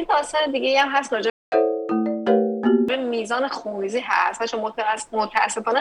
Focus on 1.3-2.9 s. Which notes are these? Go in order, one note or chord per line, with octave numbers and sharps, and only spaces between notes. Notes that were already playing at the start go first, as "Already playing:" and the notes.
E4 A4 C5 C#5 E5 F#5
A3 E4
D5
A3 G4 A#4 B4 C#5 F5
A#3 B3 F#4 G4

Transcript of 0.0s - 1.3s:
داستان دیگه هم هست راجع